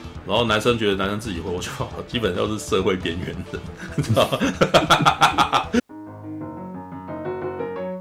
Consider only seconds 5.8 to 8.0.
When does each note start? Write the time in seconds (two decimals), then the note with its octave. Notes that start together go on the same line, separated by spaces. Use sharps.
5.89 G#2
6.06 G#1
6.23 D#3
6.41 F#1
6.57 F#3
6.74 F#2
6.92 F#2
7.08 F#1 D#4
7.25 F#1 F#4
7.42 F#1 F#4
7.59 F#2 A#4
7.76 F#3 C#5